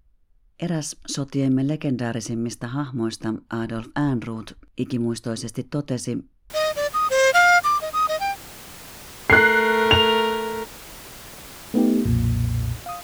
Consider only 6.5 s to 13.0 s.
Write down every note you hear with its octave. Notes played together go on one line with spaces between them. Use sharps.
D#5
D5
D#6
C5
F5
D6
D#5
D#6
D#5
G5
A3 A#4 F#6 C7
F7
A3 B3 D#4 G4
B1 F2 A#2
F5 D#6